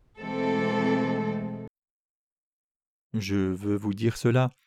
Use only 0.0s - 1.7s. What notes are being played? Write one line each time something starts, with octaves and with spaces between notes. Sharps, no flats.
B2 E3 G#3 A3 C4 A4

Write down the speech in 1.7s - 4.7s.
Je veux vous dire cela,